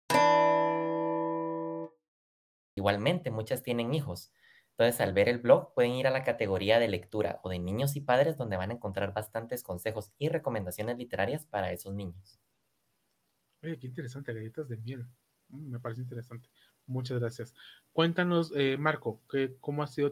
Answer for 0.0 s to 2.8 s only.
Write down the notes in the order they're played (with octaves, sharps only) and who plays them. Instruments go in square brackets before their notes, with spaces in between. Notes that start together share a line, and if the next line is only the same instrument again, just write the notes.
[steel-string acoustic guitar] E3 D4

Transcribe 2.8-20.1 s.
igualmente muchas tienen hijos. Entonces, al ver el blog, pueden ir a la categoría de lectura o de niños y padres, donde van a encontrar bastantes consejos y recomendaciones literarias para esos niños. Oye, qué interesante, galletas de miel. Mm, me parece interesante. Muchas gracias. Cuéntanos, eh, Marco, ¿cómo ha sido